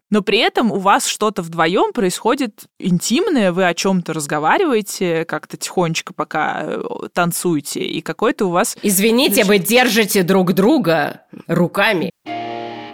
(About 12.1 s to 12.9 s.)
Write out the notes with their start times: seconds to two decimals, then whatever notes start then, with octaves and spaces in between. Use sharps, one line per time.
12.27 A#2 D#4 F4 G#4 C#5 F5 F#5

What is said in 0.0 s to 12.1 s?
Но при этом у вас что-то вдвоем происходит интимное, вы о чем-то разговариваете как-то тихонечко, пока э, танцуете, и какой-то у вас... Извините, Значит... вы держите друг друга руками.